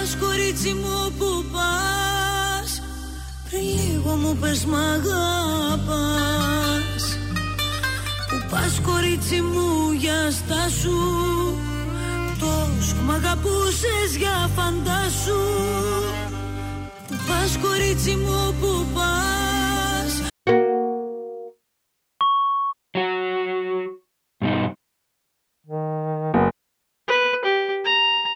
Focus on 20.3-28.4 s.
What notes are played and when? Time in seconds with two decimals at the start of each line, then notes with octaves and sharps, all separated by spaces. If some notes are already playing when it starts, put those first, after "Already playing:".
20.47 A#3 F#4
22.21 C#6
22.95 F#3 F#4
24.42 G2 B2 D#4
25.66 D#3
26.34 F#1 B3
27.08 B4
27.45 G4
27.85 A#5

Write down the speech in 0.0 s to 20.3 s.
Πας κορίτσι μου που πας. Πριν λίγο μου πες μ' αγαπάς. Που πας κορίτσι μου για στάσου Τόσο μ' αγαπούσες για φαντάσου Που πας κορίτσι μου που πας.